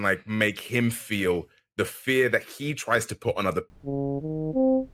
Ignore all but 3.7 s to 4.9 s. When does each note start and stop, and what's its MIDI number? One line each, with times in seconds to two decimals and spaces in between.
3.85 4.17 49
4.21 4.49 51
4.54 4.80 60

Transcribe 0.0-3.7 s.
like make him feel the fear that he tries to put on other